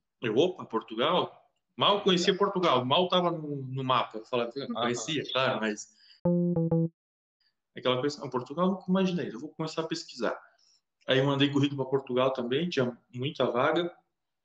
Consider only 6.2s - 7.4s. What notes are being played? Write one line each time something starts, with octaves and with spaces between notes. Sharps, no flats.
F3
E3
E3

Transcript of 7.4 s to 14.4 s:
aquela coisa, não, Portugal eu nunca imaginei, eu vou começar a pesquisar. Aí mandei currículo para Portugal também, tinha muita vaga,